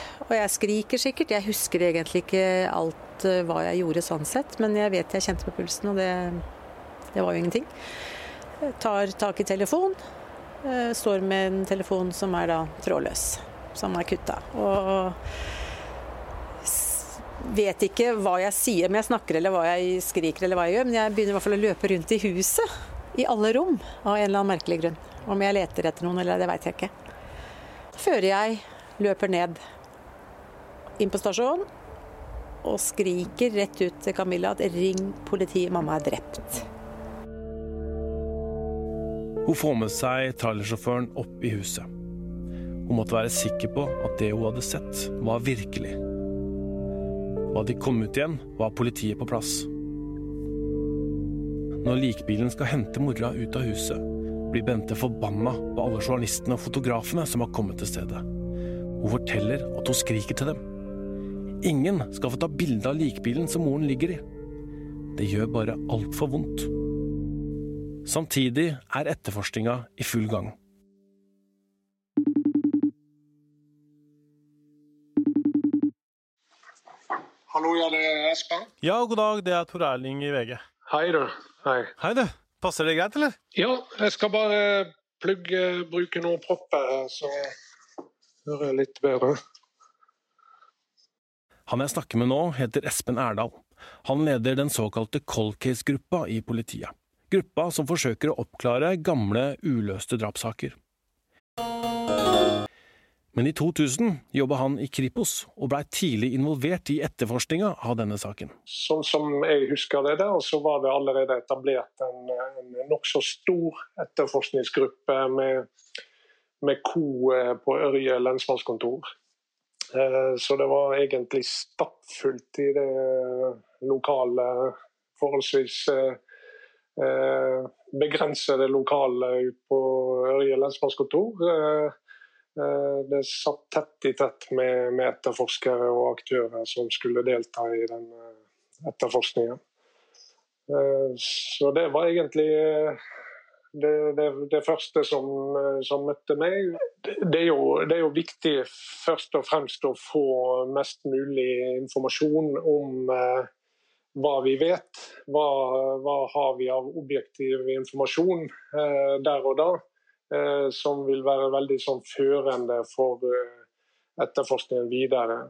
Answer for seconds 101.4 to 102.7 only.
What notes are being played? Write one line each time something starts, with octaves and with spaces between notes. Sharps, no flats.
A#3
A#3
G#2
G#4
F#4
G#2 F4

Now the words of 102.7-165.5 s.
Men i 2000 jobba han i Kripos, og blei tidlig involvert i etterforskninga av denne saken. Sånn som jeg husker det der, så var det allerede etablert en, en nokså stor etterforskningsgruppe med, med ko eh, på Ørje lensmannskontor. Eh, så det var egentlig stappfullt i det lokale, forholdsvis eh, Eh, begrense det lokale på Ørje lensmannskontor. Eh, eh, det satt tett i tett med, med, etterforskere og aktører som skulle delta i den etterforskningen. Så det var egentlig det, det, det første som, som, møtte meg. Det er, jo, det er, jo, viktig først og fremst å få mest mulig informasjon om eh, hva vi vet. Hva, hva har vi av objektiv informasjon eh, der og da, eh, som vil være veldig sånn, førende for eh, etterforskningen videre.